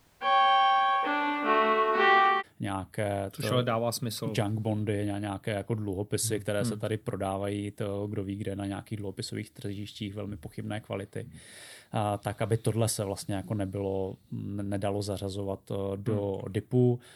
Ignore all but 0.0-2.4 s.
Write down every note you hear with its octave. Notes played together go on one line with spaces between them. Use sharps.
C#5 G5
D4
A3 F#4
F#4 G4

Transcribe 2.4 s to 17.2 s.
nějaké Což ale dává smysl. junk bondy, nějaké jako dluhopisy, hmm. které hmm. se tady prodávají, to kdo ví kde, na nějakých dluhopisových tržištích velmi pochybné kvality. A, tak, aby tohle se vlastně jako nebylo, nedalo zařazovat eh, do hmm. DIPu